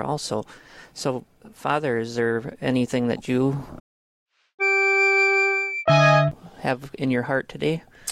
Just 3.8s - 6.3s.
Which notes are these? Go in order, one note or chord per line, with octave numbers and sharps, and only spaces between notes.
G4 D7
D3 D#5 E5 G#5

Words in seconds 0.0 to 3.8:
also. So, Father, is there anything that you